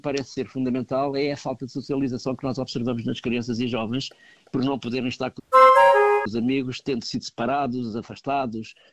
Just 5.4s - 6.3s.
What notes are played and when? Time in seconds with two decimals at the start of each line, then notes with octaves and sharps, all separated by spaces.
5.52 C5 C6 E6
5.74 C#5 G5 A#5
5.93 G#4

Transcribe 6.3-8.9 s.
os amigos, tendo sido separados, afastados,